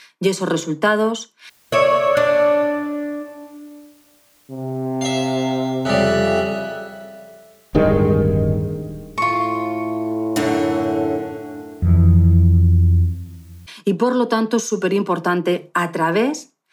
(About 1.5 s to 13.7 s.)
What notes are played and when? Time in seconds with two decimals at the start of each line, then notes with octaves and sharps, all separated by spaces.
1.72 C#5 D5 E5
2.17 D4
4.50 C3
5.01 E5 F5
5.85 F2 C#3 G3 E5 F#6
7.75 D1 G2 D#3 G#3
9.18 A2 F4 C#6
10.36 F#2 D3
11.82 F2 E3